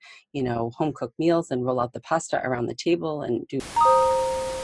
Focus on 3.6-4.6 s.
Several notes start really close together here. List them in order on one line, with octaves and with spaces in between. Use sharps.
A#5 D#6 C5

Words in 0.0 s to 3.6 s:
you know, home cooked meals and roll out the pasta around the table and do